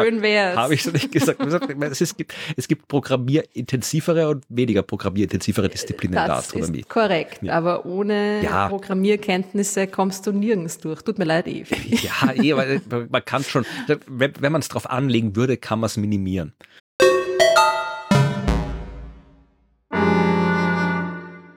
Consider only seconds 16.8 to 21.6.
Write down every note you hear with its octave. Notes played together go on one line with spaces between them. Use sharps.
F#4 C5
D#5 E5
A5 D#6 F6
C#3 G3
A1
F#2 F3 G3 G#3 D4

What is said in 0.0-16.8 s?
Schön wär's. Habe ich so nicht gesagt. es, gibt, es gibt programmierintensivere und weniger programmierintensivere Disziplinen das in der Astronomie. Ist korrekt, ja. aber ohne ja. Programmierkenntnisse kommst du nirgends durch. Tut mir leid, Eve. Ja, eh, weil man kann schon, wenn, wenn man es drauf anlegen würde, kann man es minimieren.